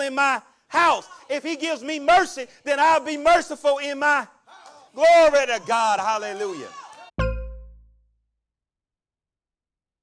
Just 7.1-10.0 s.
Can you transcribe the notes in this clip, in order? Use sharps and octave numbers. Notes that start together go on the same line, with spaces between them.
A1 C5 F6 D#7